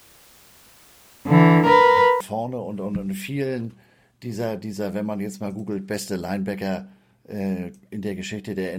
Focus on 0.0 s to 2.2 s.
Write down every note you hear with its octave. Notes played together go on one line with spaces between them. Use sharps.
D3 E3
A#4 B4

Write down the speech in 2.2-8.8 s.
vorne und, und in vielen dieser, dieser, wenn man jetzt mal googelt, beste Linebacker äh, in der Geschichte der